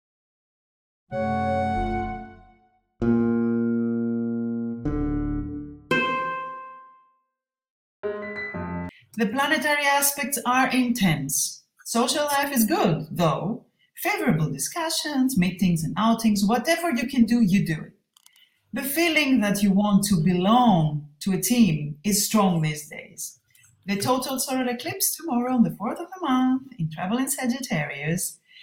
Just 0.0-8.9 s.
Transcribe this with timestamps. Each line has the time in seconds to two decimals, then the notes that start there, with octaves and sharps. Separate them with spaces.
1.12 F#2 C3 A3 C#5 F#5
1.75 E1 F4
3.02 A#2
4.85 D1 D3
5.91 C5
8.03 G#3
8.22 B6
8.36 B6
8.54 F2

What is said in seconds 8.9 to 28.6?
The planetary aspects are intense. Social life is good, though. Favorable discussions, meetings, and outings, whatever you can do, you do it. The feeling that you want to belong to a team is strong these days. The total solar eclipse tomorrow on the 4th of the month in traveling Sagittarius